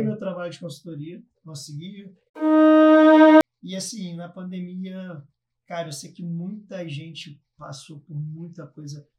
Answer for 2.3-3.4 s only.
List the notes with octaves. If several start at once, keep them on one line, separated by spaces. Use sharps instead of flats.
D#4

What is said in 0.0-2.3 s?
meu trabalho de consultoria, consegui.